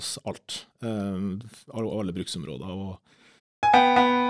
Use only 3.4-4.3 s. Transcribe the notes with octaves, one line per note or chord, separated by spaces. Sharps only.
G#5
B3 G5
B3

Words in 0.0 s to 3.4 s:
oss alt. Uh, alle bruksområder, og,